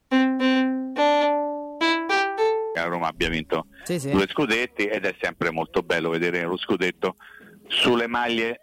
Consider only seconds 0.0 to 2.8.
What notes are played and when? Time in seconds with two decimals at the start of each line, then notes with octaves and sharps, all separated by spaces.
0.11 C4
0.40 C4
0.97 D4
1.81 E4
2.09 G4
2.38 A4